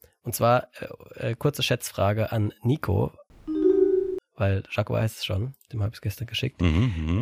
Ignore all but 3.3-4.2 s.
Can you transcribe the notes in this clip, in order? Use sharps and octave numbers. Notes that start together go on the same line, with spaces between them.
D#4
G4
F#4
G4